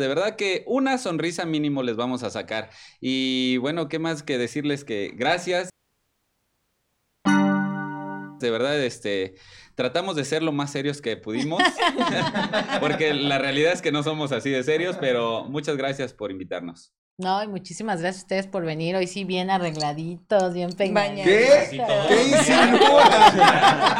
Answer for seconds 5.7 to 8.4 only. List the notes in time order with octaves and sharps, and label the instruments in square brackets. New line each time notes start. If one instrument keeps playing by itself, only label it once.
[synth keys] D3 G3 D4 A#5 F#6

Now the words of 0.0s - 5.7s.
De verdad que una sonrisa mínimo les vamos a sacar. Y bueno, ¿qué más que decirles que gracias?